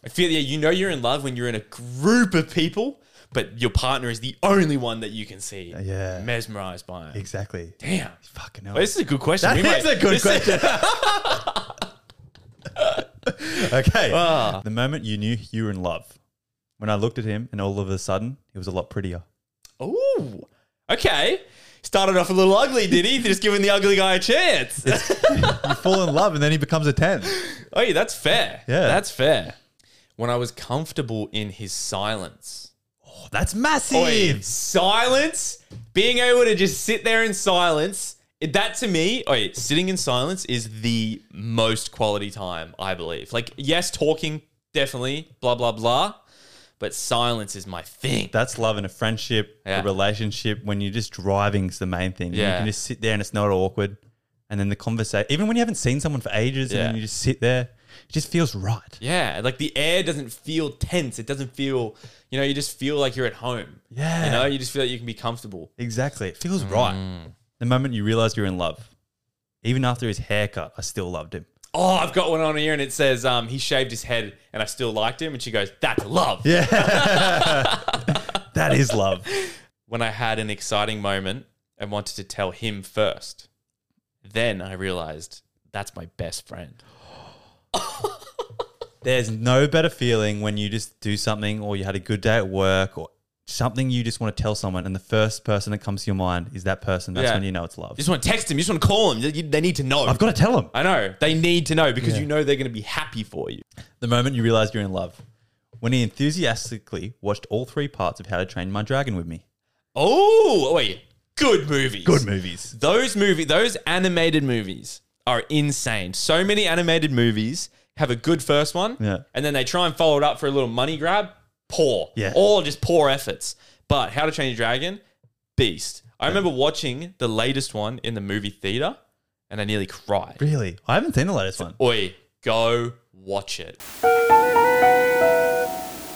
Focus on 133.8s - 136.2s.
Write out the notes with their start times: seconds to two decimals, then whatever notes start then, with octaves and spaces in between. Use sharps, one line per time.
134.03 A#4 F#5
134.30 A5
134.43 B4
134.53 A#4 A#5
134.64 B4
134.82 F#5
135.21 E5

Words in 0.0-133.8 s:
I feel yeah, you know you're in love when you're in a group of people, but your partner is the only one that you can see. Yeah. Mesmerized by him. Exactly. Damn. Fucking hell. Well, this is a good question. That We is might- a good this is- question. okay. Ah. The moment you knew you were in love, when I looked at him, and all of a sudden, he was a lot prettier. Ooh. Okay. Started off a little ugly, did he? Just giving the ugly guy a chance. You fall in love, and then he becomes a 10. oh, yeah, that's fair. Yeah. That's fair. When I was comfortable in his silence. Oh, that's massive. Oi, silence, being able to just sit there in silence. That to me, oi, sitting in silence is the most quality time, I believe. Like, yes, talking, definitely, blah, blah, blah. But silence is my thing. That's love in a friendship, Yeah. a relationship. When you're just driving is the main thing. Yeah. You can just sit there and it's not awkward. And then the conversation, even when you haven't seen someone for ages, Yeah. and then you just sit there, it just feels right. Yeah, like the air doesn't feel tense. It doesn't feel, you know, you just feel like you're at home. Yeah. You know, you just feel like you can be comfortable. Exactly. It feels Mm. right. The moment you realize you're in love, even after his haircut, I still loved him. Oh, I've got one on here and it says um, he shaved his head and I still liked him. And she goes, That's love. Yeah. that is love. When I had an exciting moment and wanted to tell him first, then I realized that's my best friend. There's no better feeling when you just do something or you had a good day at work or something you just want to tell someone and the first person that comes to your mind is that person. That's Yeah. when you know it's love. You just want to text him, you just want to call him. You- They need to know. I've got to tell them. I know. They need to know because Yeah. you know they're going to be happy for you. The moment you realize you're in love. When he enthusiastically watched all three parts of How to Train My Dragon with me. Oh, oh, wait. good movies. Good movies. Those movie, those animated movies are insane. So many animated movies have a good first one, Yeah. and then they try and follow it up for a little money grab. Poor, Yeah. all just poor efforts. But How to Train Your Dragon, beast. I remember watching the latest one in the movie theater, and I nearly cried. Really? I haven't seen the latest one. Oi, go watch it.